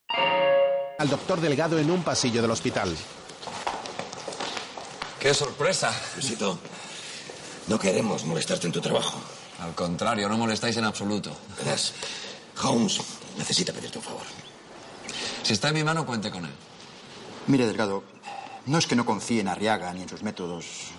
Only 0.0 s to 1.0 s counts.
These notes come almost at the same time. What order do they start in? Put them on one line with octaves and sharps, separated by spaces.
A#5 F5 C#5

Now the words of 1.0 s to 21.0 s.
al doctor Delgado en un pasillo del hospital. ¡Qué sorpresa! Luisito, no queremos molestarte en tu trabajo. Al contrario, no molestáis en absoluto. Verás, Holmes necesita pedirte un favor. Si está en mi mano, cuente con él. Mire, Delgado, no es que no confíe en Arriaga ni en sus métodos,